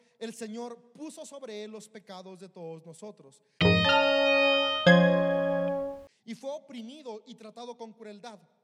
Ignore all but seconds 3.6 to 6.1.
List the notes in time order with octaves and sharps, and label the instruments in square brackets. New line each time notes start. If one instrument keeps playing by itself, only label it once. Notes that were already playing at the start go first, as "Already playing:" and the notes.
[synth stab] F2 G#2 [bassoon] D#3 [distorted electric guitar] D#5
[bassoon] C#4 [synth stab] A5 F6
[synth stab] F3 C5 G#6 [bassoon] C#4